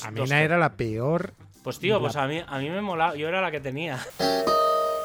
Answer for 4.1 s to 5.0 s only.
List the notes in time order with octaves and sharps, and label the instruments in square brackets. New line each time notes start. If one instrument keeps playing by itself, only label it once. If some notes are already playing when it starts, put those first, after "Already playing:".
[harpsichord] F#3 C#4 G4 [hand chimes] A#4 C#5 E5
[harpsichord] D#4 [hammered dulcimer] D#5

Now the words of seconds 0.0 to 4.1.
Amena dos- era la peor. Pues tío, pues a mí, a mí me molaba. Yo era la que tenía.